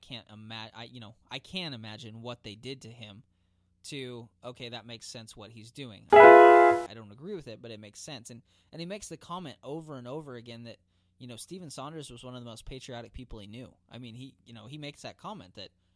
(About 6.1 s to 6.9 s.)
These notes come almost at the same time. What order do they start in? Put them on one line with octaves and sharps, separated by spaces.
G#4 E5 B4 F4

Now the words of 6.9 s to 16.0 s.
I don't agree with it but it makes sense. And and he makes the comment over and over again that you know Stephen Saunders was one of the most patriotic people he knew. I mean he you know he makes that comment that